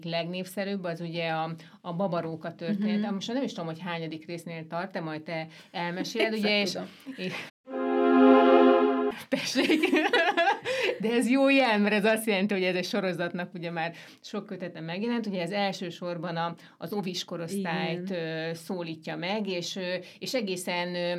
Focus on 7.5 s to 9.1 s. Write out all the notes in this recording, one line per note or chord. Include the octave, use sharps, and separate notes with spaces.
C4 F4 G#4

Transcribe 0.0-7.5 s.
legnépszerűbb, az ugye a, a babaróka történet. Mm-hmm. Most nem is tudom, hogy hányadik résznél tart, te majd te elmeséled, ugye, és, és